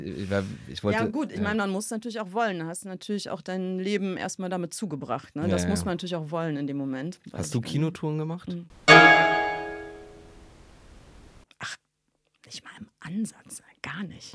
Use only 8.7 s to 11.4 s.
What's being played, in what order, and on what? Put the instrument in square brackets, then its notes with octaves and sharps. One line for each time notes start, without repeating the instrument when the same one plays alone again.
[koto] E4 G#4 C#5 D#5 F5 F#5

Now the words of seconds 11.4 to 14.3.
Ach, nicht mal im Ansatz, gar nicht.